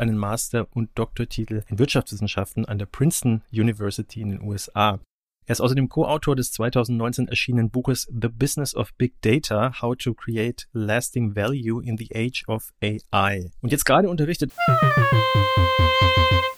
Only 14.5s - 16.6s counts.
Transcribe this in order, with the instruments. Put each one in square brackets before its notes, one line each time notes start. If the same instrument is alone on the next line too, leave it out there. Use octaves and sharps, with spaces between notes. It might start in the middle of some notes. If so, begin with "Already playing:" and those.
[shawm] F5
[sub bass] B2 [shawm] E5
[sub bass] C3 [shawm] D#5
[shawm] D5
[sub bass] A#2
[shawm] C#5
[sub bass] A2 [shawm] C5
[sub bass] G2
F2
E2
F2
E2
F2
[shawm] C5